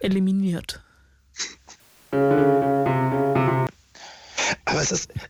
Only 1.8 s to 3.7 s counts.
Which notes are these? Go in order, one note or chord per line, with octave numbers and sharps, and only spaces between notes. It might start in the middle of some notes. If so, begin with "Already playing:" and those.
C#3
D3
C#3
C#3
C3
C#3
C3
C3